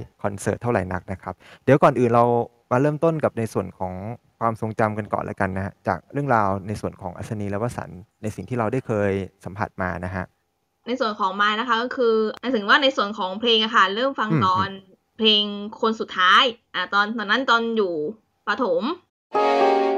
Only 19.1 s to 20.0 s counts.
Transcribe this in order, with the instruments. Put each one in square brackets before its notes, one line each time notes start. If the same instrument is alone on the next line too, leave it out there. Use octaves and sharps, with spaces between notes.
[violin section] A#3 C#4 F#4 A#4 D#5 [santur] G#4
[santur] G4